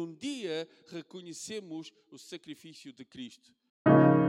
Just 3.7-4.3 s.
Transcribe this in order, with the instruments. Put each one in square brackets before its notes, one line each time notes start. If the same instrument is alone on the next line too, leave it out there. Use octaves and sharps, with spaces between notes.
[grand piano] C#3 F3 A#3 C#4 D#4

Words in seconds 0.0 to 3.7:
um dia reconhecemos o sacrifício de Cristo